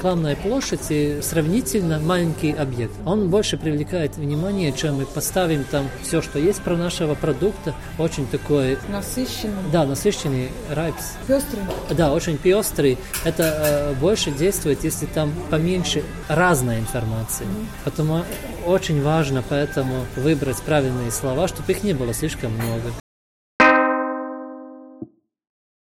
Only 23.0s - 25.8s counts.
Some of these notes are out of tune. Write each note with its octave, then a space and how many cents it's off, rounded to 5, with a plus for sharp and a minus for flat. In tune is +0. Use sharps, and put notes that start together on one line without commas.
C4 -5 D#4 +0 C5 -35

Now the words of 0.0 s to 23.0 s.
рекламная площадь и сравнительно маленький объект. Он больше привлекает внимание, чем мы поставим там все, что есть про нашего продукта. Очень такой, насыщенный, да, насыщенный райпс. пестрый. Да, очень пестрый. Это э, больше действует, если там поменьше разной информации. Потому очень важно поэтому выбрать правильные слова, чтобы их не было слишком много.